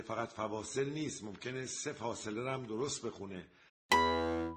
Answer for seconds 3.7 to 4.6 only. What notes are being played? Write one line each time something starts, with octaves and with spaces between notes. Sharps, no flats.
E2 B5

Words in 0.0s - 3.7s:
فقط فواصل نیست ممکنه سه فاصله هم درست بخونه.